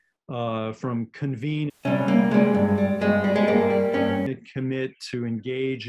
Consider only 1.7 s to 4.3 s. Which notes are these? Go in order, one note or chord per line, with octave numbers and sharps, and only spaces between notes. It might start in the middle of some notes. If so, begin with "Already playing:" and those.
C3 G3 C#4
C2 A#3
C3 G3 G#3
G2
G3
G2 G#3
G3
G#3
G2 A#3
G3
G2 C#4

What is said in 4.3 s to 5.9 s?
and commit to engage